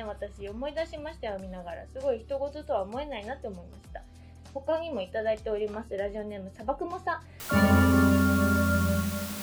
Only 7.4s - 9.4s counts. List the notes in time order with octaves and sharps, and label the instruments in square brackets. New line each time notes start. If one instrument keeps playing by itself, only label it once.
[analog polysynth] F2 G3 G#3 D5 C#6 F6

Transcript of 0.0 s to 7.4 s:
私思い出しましたよ、見ながら。すごい人事とは思えないなって思いました。他にもいただいております。ラジオネーム、砂漠もさん。